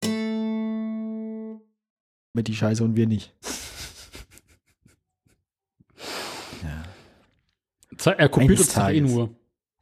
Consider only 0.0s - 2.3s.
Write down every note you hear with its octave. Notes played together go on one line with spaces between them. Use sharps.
A3 A4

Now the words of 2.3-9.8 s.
mit die Scheiße und wir nicht. Ja. er kopiert uns eh nur.